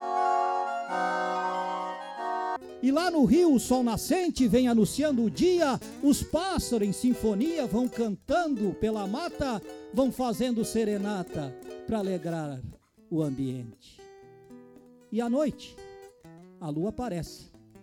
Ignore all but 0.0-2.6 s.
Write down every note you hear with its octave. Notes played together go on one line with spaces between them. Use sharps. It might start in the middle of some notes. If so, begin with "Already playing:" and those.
Already playing: A#3 C#4 F#4
F#5
F5
F5
F#3 C4 D#4 F#5
D#6
C#6
C6
C#6
C6
A#5
G#5
A#3 D#4 F#4 A#5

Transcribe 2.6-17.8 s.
E lá no rio, o sol nascente vem anunciando o dia, os pássaros em sinfonia vão cantando pela mata, vão fazendo serenata para alegrar o ambiente. E à noite, a lua aparece